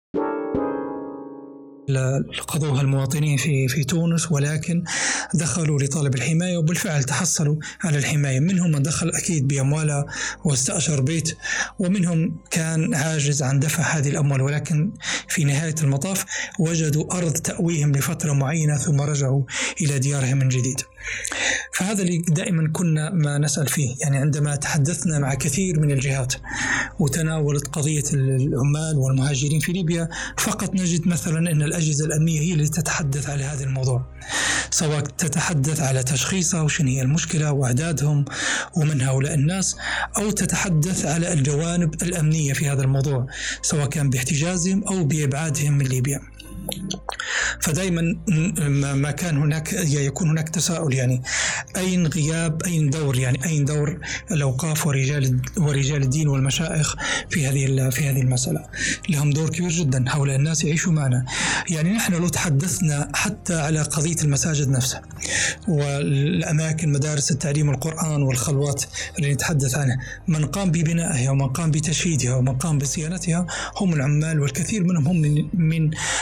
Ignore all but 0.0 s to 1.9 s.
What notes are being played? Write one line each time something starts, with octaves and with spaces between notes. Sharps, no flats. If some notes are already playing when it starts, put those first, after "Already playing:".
D4 E4 G4 A4 A#4 C#5
C#4 D#4 G#4 B4 C5